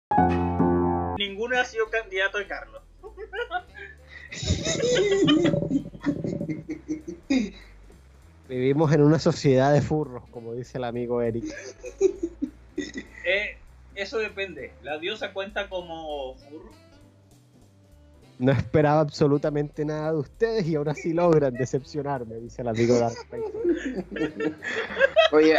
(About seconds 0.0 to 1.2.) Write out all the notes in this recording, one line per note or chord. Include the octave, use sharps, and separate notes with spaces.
G#5
F2 F#5
F2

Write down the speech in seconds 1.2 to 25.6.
ninguno ha sido candidato de Carlos. Vivimos en una sociedad de furros, como dice el amigo Eric. Eh, eso depende. La diosa cuenta como furro. No esperaba absolutamente nada de ustedes y ahora sí logran decepcionarme, dice el amigo Dark. Oye,